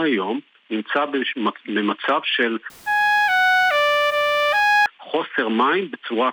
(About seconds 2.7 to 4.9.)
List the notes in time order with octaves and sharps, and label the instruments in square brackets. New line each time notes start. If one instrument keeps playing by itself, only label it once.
[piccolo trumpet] G#5
F#5
D5
D5
G#5